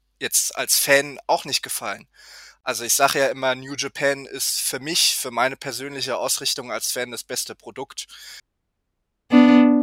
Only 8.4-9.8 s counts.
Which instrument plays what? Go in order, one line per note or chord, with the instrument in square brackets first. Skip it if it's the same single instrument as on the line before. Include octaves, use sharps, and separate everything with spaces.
[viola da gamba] B3 D4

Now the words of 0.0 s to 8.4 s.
jetzt als Fan auch nicht gefallen. Also ich sage ja immer, New Japan ist für mich, für meine persönliche Ausrichtung als Fan das beste Produkt.